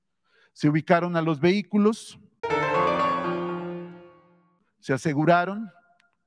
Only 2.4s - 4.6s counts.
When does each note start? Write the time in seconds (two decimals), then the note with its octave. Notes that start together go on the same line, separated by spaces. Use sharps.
2.43 A#4
2.50 D3 A4
2.63 C5
2.74 F2 C#5
2.87 D5
2.99 F2 C#5
3.24 F3
3.49 F3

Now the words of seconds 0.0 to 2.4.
Se ubicaron a los vehículos,